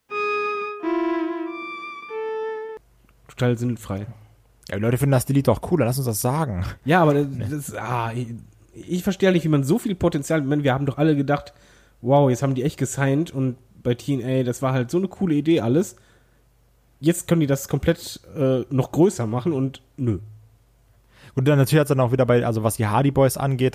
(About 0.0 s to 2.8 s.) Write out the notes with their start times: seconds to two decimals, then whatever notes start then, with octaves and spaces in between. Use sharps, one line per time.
0.11 G#4 D#6
0.82 E4 F4
1.49 D6
2.11 A4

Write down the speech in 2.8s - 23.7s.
Total sinnfrei. Ja, die Leute finden das Delete auch cool, dann lass uns das sagen. Ja, aber das, das ah, ich, ich verstehe nicht, wie man so viel Potenzial, ich meine, wir haben doch alle gedacht, wow, jetzt haben die echt gesigned und bei TNA, das war halt so eine coole Idee alles. Jetzt können die das komplett äh, noch größer machen und nö. Und dann natürlich hat es dann auch wieder bei, also was die Hardy Boys angeht,